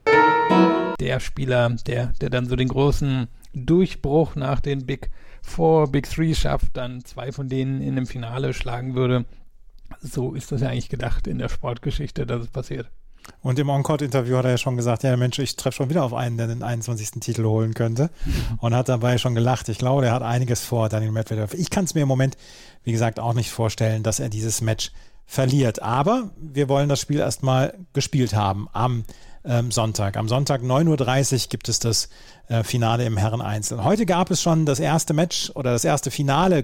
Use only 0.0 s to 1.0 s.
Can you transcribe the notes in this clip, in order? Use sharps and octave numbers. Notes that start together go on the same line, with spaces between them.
A4
D#3 A#4
F#3 B3 E4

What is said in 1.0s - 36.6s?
der Spieler, der, der dann so den großen Durchbruch nach den Big Four, Big Three schafft, dann zwei von denen in dem Finale schlagen würde so ist das ja eigentlich gedacht in der Sportgeschichte, dass es passiert. Und im Encore-Interview hat er ja schon gesagt, ja Mensch, ich treffe schon wieder auf einen, der den 21. Titel holen könnte. Und hat dabei schon gelacht. Ich glaube, der hat einiges vor, Daniel Medvedev. Ich kann es mir im Moment, wie gesagt, auch nicht vorstellen, dass er dieses Match verliert. Aber wir wollen das Spiel erstmal gespielt haben am ähm, Sonntag. Am Sonntag 9.30 Uhr gibt es das äh, Finale im Herren-Einzel. Heute gab es schon das erste Match oder das erste Finale